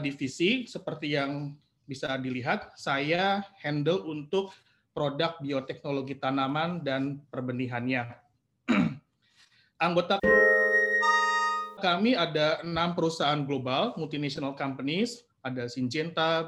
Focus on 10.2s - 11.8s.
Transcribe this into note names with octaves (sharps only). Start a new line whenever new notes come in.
G#3 A4 C5 A#6
A#5 D#6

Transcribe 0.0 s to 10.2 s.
divisi, seperti yang bisa dilihat. Saya handle untuk produk bioteknologi tanaman dan perbenihannya. Anggota